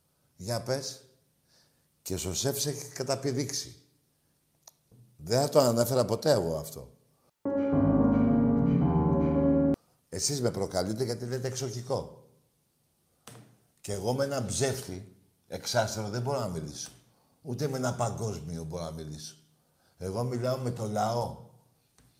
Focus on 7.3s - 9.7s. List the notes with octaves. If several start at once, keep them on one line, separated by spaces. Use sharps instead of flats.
C#4
G#1
A#3
C#3
F1
D#2
C#4
C#4